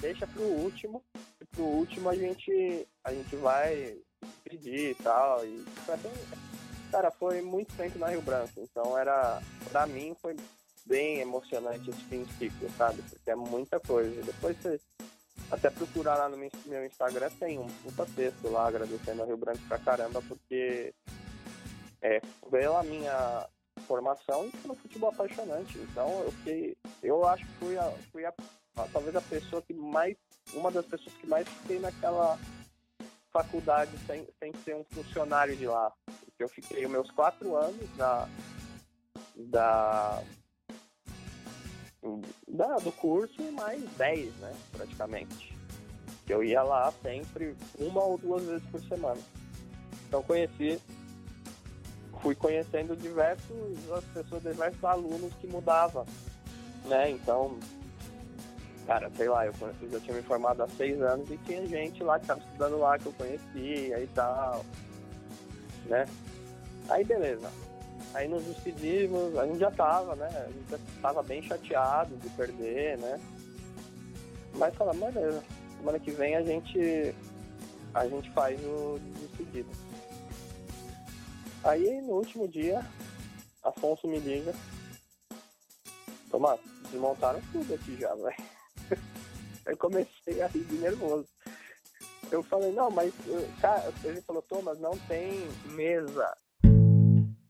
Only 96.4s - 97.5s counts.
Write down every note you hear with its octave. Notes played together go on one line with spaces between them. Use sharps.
A2 E3